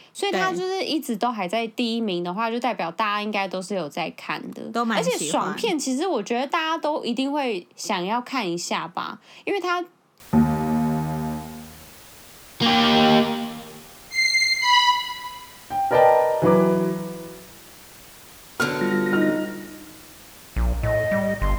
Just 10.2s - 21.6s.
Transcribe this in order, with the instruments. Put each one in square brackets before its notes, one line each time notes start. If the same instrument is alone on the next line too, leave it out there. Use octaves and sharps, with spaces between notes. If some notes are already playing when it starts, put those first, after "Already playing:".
[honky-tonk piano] D#2
[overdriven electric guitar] A#3 G4
[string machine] C7
B5
[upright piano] G5
A#4 B4 D5 D#5 G5 A5
E3 F#3 B4 D6
[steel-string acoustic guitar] D3 F#3 B3 [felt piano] F6
[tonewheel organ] G3 F4 A#6
[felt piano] D#4 F6
[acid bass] A#1
[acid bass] A2 [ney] D#5
[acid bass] G3
[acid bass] G1 [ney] C6